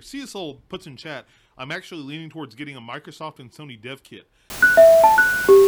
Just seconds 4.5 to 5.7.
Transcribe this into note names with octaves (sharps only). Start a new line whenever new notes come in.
F#6
E5
A5
F#6
G4